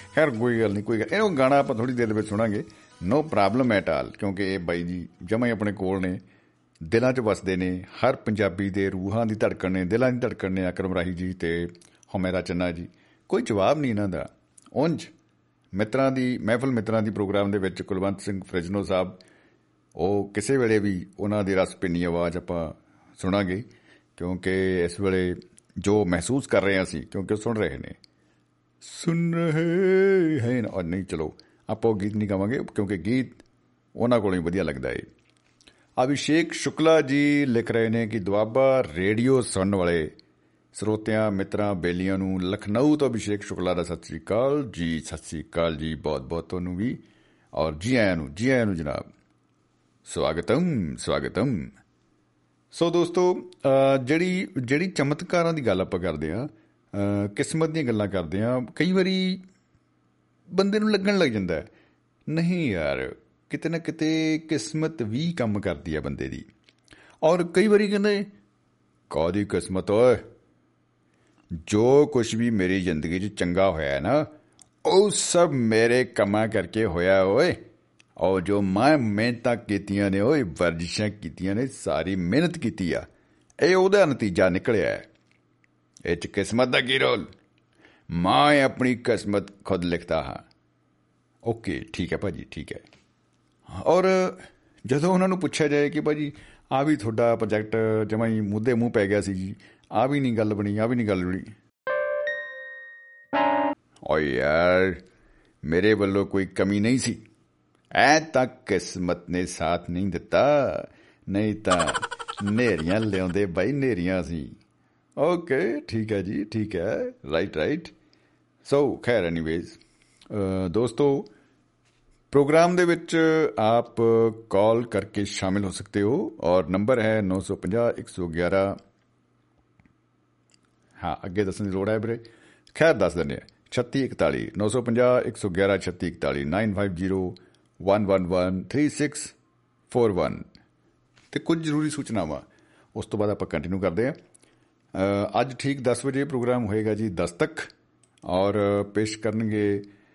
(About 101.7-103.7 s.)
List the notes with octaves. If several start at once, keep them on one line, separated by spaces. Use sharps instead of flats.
C5 D5
A#6
C#4 D4 E5 G#5 A#5 C6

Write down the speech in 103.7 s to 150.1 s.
ਓਏ ਯਾਰ, ਮੇਰੇ ਵੱਲੋਂ ਕੋਈ ਕਮੀ ਨਹੀਂ ਸੀ। ਐ ਤਾਂ ਕਿਸਮਤ ਨੇ ਸਾਥ ਨਹੀਂ ਦਿੱਤਾ, ਨਹੀਂ ਤਾਂ ਨੇਰੀਆਂ ਲਿਆਉਂਦੇ ਬਾਈ ਨੇਰੀਆਂ ਸੀ ਓਕੇ, ਠੀਕ ਹੈ ਜੀ, ਠੀਕ ਹੈ ਰਾਈਟ ਰਾਈਟ ਸੋ ਖੈਰ ਐਨੀਵੇਜ਼ ਦੋਸਤੋ, ਪ੍ਰੋਗਰਾਮ ਦੇ ਵਿੱਚ ਆਪ ਕਾਲ ਕਰਕੇ ਸ਼ਾਮਿਲ ਹੋ ਸਕਦੇ ਹੋ ਔਰ ਨੰਬਰ ਹੈ 950 111 ਹਾਂ, ਅੱਗੇ ਦੱਸਣ ਦੀ ਲੋੜ ਹੈ ਵੀਰੇ। ਖੈਰ ਦੱਸ ਦਿੰਦੇ ਆ। 3641 950 111 3641 950 111 ਤੇ ਕੁਝ ਜ਼ਰੂਰੀ ਸੂਚਨਾਵਾਂ। ਉਸ ਤੋਂ ਬਾਅਦ ਆਪਾਂ ਕੰਟੀਨਿਊ ਕਰਦੇ ਹਾਂ। ਅ, ਅੱਜ ਠੀਕ 10 ਵਜੇ ਪ੍ਰੋਗਰਾਮ ਹੋਏਗਾ ਜੀ ਦਸਤਕ ਔਰ ਪੇਸ਼ ਕਰਨਗੇ